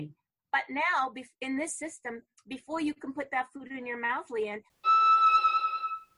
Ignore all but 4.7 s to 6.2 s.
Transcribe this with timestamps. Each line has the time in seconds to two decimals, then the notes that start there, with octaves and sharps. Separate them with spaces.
4.85 E6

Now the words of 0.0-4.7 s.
Mm. But now, in this system, before you can put that food in your mouth, Leanne,